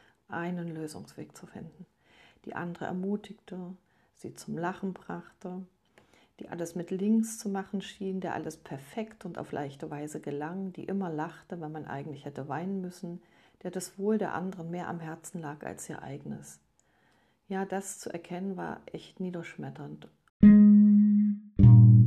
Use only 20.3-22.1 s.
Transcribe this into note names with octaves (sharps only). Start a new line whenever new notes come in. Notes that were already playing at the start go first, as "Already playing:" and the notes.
G#3
G2 A#2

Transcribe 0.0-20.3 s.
einen Lösungsweg zu finden. Die andere ermutigte, sie zum Lachen brachte, die alles mit links zu machen schien, der alles perfekt und auf leichte Weise gelang, die immer lachte, wenn man eigentlich hätte weinen müssen, der das Wohl der anderen mehr am Herzen lag als ihr eigenes. Ja, das zu erkennen war echt niederschmetternd